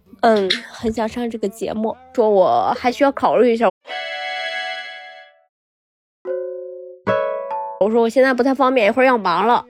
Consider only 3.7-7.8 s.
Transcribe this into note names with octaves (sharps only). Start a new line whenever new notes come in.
D5 E5 F#5 G#6 C7 C#7
F#4 C5 C#5
A4 B4 C#5 D#5 E5
A5